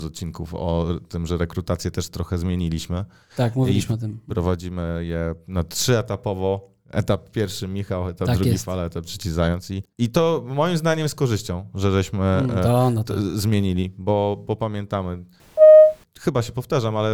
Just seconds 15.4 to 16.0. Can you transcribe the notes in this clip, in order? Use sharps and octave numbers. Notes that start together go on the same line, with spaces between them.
D#5